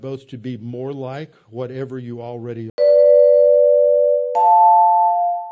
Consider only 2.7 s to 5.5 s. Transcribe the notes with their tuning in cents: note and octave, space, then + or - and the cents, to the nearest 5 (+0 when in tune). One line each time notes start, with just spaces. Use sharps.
B4 +0 D5 -10
F5 +0 A5 +0